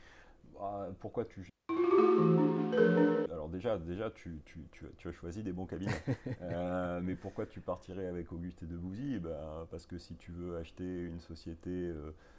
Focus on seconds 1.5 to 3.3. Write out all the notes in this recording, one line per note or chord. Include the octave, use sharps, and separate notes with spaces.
E4
F4
F#4
G4
A3 F#4 G#4
E3
D4
A3
B4
F3 G#4 A#4
D4